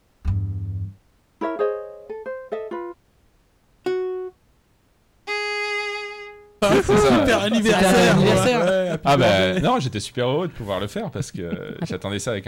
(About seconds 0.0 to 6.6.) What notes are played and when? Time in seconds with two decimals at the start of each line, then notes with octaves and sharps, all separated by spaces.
0.25 E2 G2
1.41 E4 A#4 C#5 E5
1.59 G#4 C5 C#5 D#5
2.09 A4
2.26 C5
2.52 A4 D#5 E5
2.71 F4 B4
3.86 F#4
5.27 G#4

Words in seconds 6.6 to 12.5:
Super anniversaire ouais, Ah birthday. bah non, j'étais super heureux de pouvoir le faire parce que euh, j'attendais ça avec